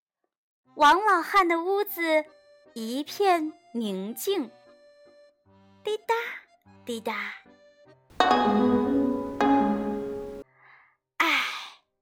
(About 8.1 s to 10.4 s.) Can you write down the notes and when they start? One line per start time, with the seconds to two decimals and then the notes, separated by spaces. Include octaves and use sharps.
8.20 F#4
8.31 B3 G#4
8.45 G#3
8.58 B3
8.72 B3
8.86 C#4
9.41 C#4 G#4
9.59 G#3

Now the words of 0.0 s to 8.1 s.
王老汉的屋子一片宁静。滴答。滴答，